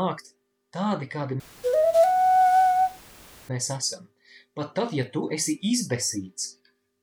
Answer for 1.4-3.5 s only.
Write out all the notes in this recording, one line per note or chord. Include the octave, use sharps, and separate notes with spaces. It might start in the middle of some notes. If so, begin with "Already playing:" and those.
B4
D#5
E5
E5
F#5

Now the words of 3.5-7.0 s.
mēs esam. Pat tad, ja tu esi izbesīts,